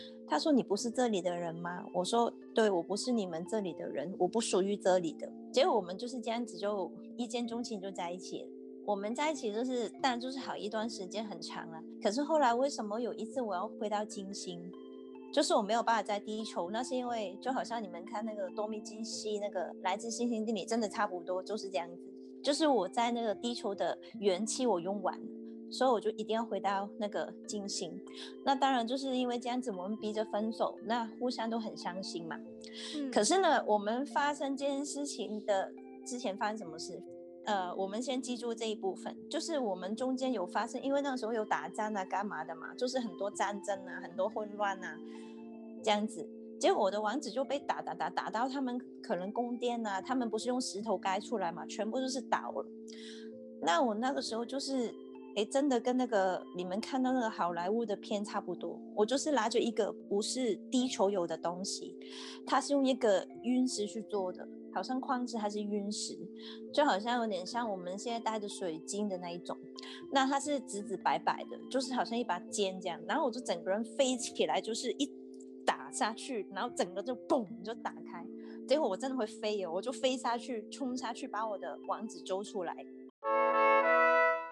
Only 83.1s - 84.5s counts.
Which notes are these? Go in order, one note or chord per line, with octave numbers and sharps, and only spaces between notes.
B3 E4 A4 C#5
A4 C#5
B4 E5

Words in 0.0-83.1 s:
他说：“你不是这里的人吗？”我说：“对，我不是你们这里的人，我不属于这里的。”结果我们就是这样子就一见钟情就在一起了。我们在一起就是，但就是好一段时间很长了。可是后来为什么有一次我要回到金星，就是我没有办法在地球，那是因为就好像你们看那个多米金西那个来自星星定理，真的差不多就是这样子。就是我在那个地球的元气我用完了，所以我就一定要回到那个金星。那当然就是因为这样子，我们逼着分手，那互相都很伤心嘛。可是呢，我们发生这件事情的之前发生什么事？呃，我们先记住这一部分，就是我们中间有发生，因为那个时候有打仗啊，干嘛的嘛，就是很多战争啊，很多混乱啊，这样子。结果我的王子就被打打打打到他们可能宫殿啊，他们不是用石头盖出来嘛，全部都是倒了。那我那个时候就是，哎，真的跟那个你们看到那个好莱坞的片差不多。我就是拿着一个不是地球有的东西，它是用一个陨石去做的。好像矿石还是陨石，就好像有点像我们现在戴的水晶的那一种。那它是紫紫白白的，就是好像一把剑这样。然后我就整个人飞起来，就是一打下去，然后整个就嘣就打开。结果我真的会飞哦，我就飞下去，冲下去把我的王子揪出来。